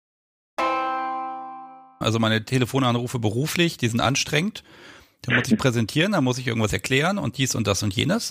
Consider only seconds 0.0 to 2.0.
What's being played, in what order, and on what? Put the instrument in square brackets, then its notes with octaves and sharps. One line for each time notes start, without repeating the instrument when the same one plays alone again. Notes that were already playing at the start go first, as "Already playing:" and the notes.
[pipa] E3 C4